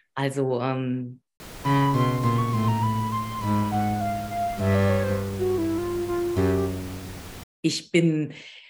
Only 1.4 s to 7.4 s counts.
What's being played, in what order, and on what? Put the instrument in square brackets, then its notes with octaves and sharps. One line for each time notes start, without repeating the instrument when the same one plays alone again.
[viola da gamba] C#3 [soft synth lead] B5
[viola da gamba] B2 [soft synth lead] C6
[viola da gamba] A#2 [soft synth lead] C6
[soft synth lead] C#6
[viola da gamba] A2 [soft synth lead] C6
[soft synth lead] A#5
B5
C6
[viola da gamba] G#2 [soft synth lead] B5
[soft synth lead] F#5
F5
F5
[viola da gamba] G2 [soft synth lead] E5
[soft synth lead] D5
C#5
C5
F#4
E4
F4
F4
[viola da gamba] F#2 [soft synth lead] G4